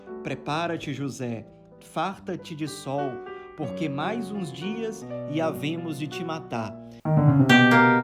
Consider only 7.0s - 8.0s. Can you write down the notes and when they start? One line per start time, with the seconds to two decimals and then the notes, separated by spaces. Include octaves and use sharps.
7.05 D#3
7.17 D3
7.28 C#3
7.39 C3
7.49 B2 G4
7.71 A#3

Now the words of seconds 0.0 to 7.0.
Prepara-te, José, farta-te de sol, porque mais uns dias e havemos de te matar.